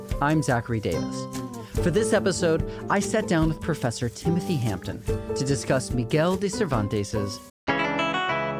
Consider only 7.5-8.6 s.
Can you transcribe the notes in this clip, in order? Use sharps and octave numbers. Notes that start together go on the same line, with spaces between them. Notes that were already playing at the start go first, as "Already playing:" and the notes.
C#2 C#3 E3 C#4
E4
D4
E4
F#4
C#2 C#3 E3 E4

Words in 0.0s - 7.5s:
I'm Zachary Davis. For this episode, I sat down with Professor Timothy Hampton to discuss Miguel de Cervantes'